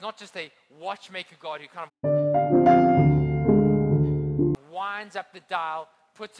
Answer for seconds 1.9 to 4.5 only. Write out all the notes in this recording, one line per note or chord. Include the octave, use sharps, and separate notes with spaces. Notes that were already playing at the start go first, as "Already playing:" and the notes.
D3 D5
F5
F3 C4 F4
F5
D2
D3 G#3
D2
D3 F3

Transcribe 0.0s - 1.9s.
not just a watchmaker God who kind